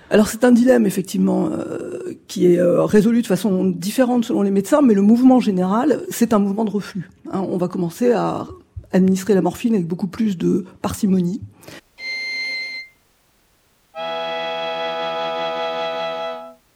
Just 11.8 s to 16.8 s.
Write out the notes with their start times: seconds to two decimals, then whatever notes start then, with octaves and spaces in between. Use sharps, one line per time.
12.01 C7
13.97 B3 E5 G#5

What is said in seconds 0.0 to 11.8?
Alors c'est un dilemme effectivement euh, qui est euh, résolu de façon différente selon les médecins, mais le mouvement général, c'est un mouvement de reflux. Hein. on va commencer à administrer la morphine avec beaucoup plus de parcimonie,